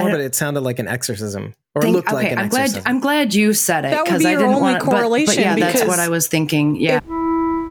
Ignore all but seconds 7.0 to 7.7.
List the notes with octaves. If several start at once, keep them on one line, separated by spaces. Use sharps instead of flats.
E4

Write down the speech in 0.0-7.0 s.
more, but it sounded like an exorcism, or think- looked like an I'm glad exorcism. I'm glad you said it That would because be I your didn't only want but- But, correlation yeah, that's because what I was thinking. Yeah.